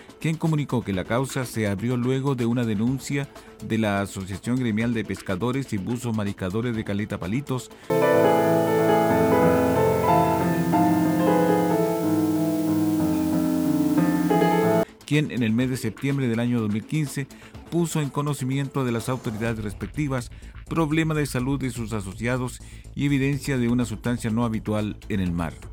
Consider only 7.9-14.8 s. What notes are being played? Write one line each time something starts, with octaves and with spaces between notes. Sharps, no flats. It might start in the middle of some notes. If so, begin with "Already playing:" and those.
Already playing: C3 E3 A4 C5
B4 D5
A2
A4
G#4
E3
A4
A2
G#4
F2 A4
G#4 B4
F2
C3 A4 C5
B5
E3 F5 A5
F3
G#2 F5 A5
F3
C5
G#4 B4
G#2
G#4
E3 A4
G#2
E3
G#2
F2
F2
D3
F3
E3 G#4
G#4
A4
A2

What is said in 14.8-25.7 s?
quien en el mes de septiembre del año 2015 puso en conocimiento de las autoridades respectivas problema de salud de sus asociados y evidencia de una sustancia no habitual en el mar